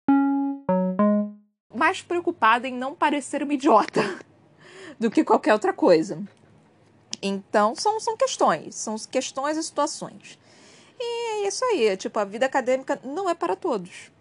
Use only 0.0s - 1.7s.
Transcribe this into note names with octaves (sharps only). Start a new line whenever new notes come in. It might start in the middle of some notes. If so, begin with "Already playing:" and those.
C#4
F#3
G#3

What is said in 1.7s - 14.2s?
mais preocupada em não parecer uma idiota do que qualquer outra coisa. Então, são, são questões, são questões e situações. E é isso aí, tipo, a vida acadêmica não é para todos.